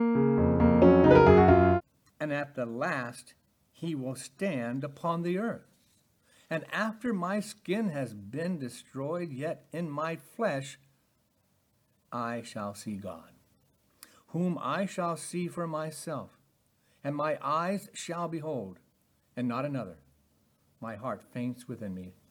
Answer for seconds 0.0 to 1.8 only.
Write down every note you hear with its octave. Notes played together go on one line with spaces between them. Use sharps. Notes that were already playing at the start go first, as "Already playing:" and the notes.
Already playing: A#3
C#3
F2
F2 A#3
F#3 C#4
C#3 D#4
B4
A#4
F#2 G#4
F#4
F#2 F4